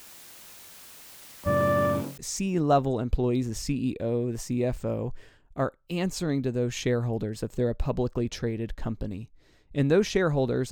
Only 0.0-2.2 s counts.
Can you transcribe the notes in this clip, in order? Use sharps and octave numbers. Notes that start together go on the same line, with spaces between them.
F#2 A2 C#3 D5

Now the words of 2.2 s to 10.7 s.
C level employees, the CEO, the CFO, are answering to those shareholders if they're a publicly traded company. And those shareholders